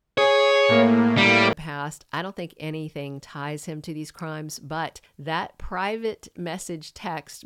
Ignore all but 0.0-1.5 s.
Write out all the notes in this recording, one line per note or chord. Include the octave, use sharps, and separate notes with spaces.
G#4 C#5
A2 A#3
G3